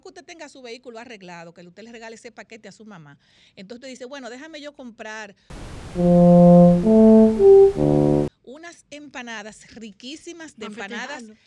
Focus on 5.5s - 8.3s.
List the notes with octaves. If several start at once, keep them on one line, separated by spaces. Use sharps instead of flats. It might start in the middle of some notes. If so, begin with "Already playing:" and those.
F3
A3
G4
D2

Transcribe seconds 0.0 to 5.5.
que usted tenga su vehículo arreglado, que usted le regale ese paquete a su mamá, entonces usted dice, bueno, déjame yo comprar